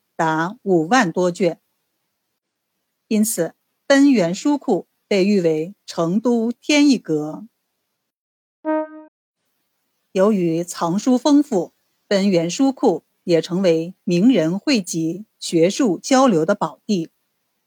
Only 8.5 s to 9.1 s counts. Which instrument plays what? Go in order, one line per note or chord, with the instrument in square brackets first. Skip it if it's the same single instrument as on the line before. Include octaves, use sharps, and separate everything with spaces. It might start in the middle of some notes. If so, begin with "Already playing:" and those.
[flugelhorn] D#4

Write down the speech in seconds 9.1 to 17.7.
由于藏书丰富，奔源书库也成为名人汇集、学术交流的宝地。